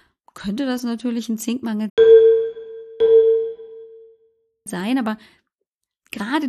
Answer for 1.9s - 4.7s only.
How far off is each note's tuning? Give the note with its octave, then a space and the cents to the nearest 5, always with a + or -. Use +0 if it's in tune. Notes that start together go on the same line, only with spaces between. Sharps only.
A4 +40
A4 +40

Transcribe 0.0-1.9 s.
könnte das natürlich ein Zinkmangel